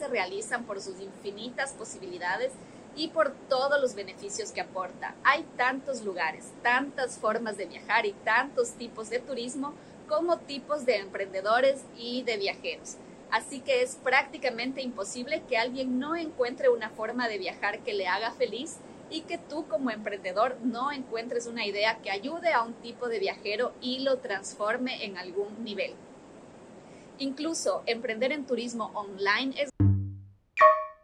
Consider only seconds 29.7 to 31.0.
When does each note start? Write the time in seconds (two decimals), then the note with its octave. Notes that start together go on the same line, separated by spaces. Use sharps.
29.80 G2
30.57 D#5 C#6 A6 A#6 C#7 D7